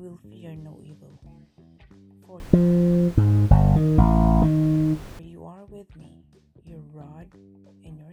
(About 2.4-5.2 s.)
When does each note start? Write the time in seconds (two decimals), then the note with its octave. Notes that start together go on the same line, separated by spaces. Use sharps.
2.53 F3
3.17 G#2
3.51 G1
3.76 D#3
3.98 A1
4.42 D#3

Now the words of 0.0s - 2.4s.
will fear no evil, for